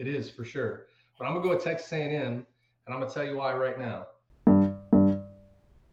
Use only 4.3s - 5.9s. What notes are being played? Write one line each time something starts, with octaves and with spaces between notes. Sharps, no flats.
G2
G2